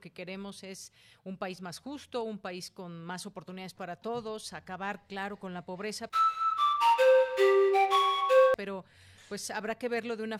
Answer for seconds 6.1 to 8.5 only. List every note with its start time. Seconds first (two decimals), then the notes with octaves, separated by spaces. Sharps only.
6.13 E6
6.57 D6
6.81 A#5
6.98 C5
7.38 G4
7.73 G5
7.91 C#6
8.29 C5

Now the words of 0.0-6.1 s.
que queremos es un país más justo, un país con más oportunidades para todos, acabar, claro, con la pobreza,